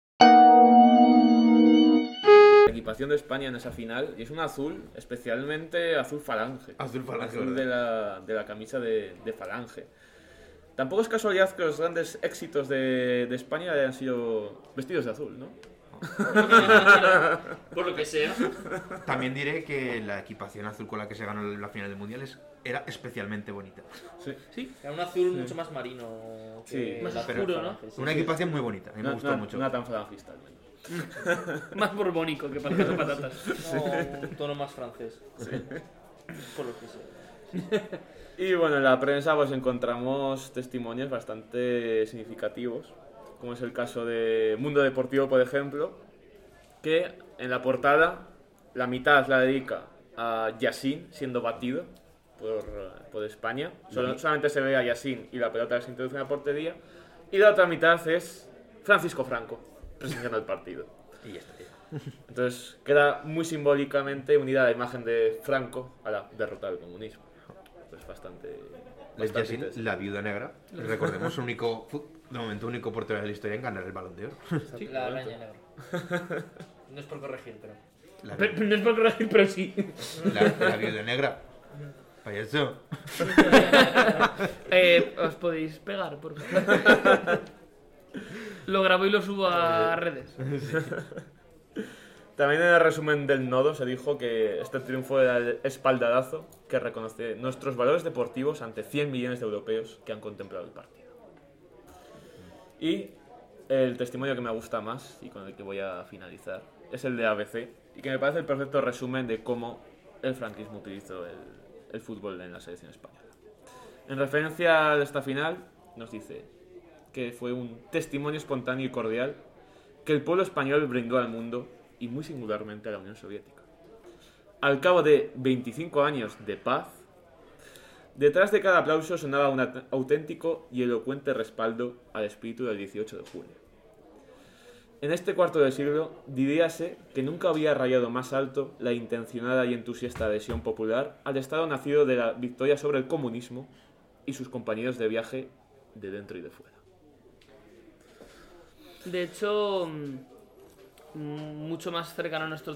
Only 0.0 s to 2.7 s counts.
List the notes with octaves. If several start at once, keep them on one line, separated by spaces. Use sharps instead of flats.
A#3 B3 D#4 F#5
G#4